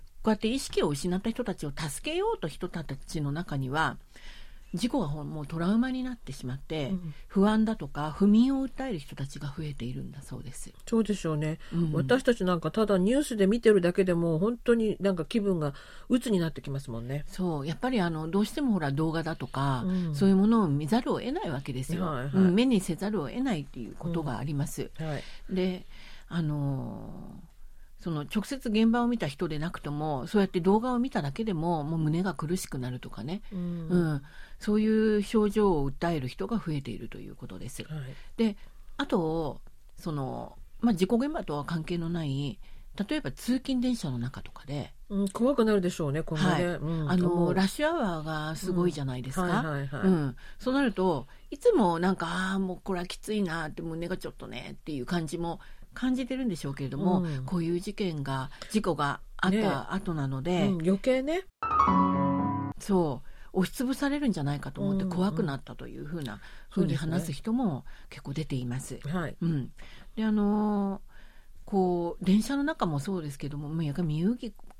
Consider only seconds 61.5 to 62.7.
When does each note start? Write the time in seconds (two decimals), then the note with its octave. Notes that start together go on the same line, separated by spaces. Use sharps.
61.63 E6
61.71 D#6
61.79 C#6
61.87 F#2 B5
62.13 C#3
62.38 G#2